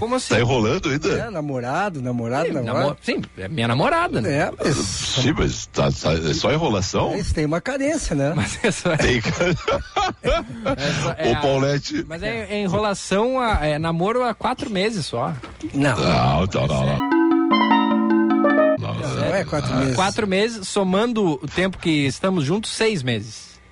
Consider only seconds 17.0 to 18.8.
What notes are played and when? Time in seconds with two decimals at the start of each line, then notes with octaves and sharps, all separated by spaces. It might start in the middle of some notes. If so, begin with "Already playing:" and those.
Already playing: C#4 B5
17.12 E4
17.31 C#4
17.51 A3 C6
17.61 B5
17.71 C#4 A#5
17.91 A3
18.10 E4
18.30 C#4
18.44 D5
18.50 C#4
18.58 D#5